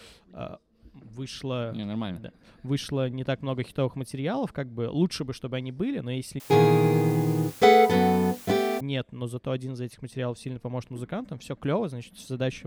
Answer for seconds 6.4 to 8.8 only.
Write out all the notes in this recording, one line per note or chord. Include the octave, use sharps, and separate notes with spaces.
A#2 D#3 E3 B3 G#4 A#4
A3 G#4 A4 B4 F#5
F#2 F#3 B3 A4
A3 B3 E4 G4